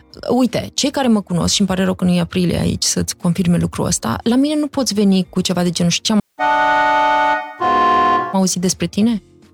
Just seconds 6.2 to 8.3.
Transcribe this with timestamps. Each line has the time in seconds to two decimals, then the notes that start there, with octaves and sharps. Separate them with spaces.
6.39 D4 D#5 F#5
7.60 G#2 B2 F4 F#4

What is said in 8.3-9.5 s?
auzit despre tine?